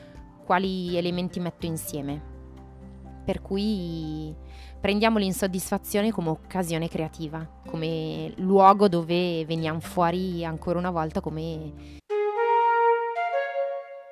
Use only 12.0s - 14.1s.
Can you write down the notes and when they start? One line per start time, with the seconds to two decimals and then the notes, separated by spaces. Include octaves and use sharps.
12.09 G#4
12.35 A#4
13.15 F5
13.32 C#5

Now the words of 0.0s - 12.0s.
quali elementi metto insieme. Per cui prendiamo l'insoddisfazione come occasione creativa, come luogo dove veniamo fuori ancora una volta come,